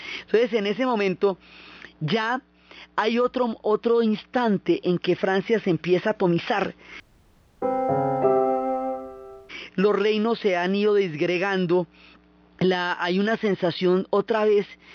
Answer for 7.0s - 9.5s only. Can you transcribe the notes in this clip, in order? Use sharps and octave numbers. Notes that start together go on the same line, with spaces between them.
C4 B4
C#3
G4 E5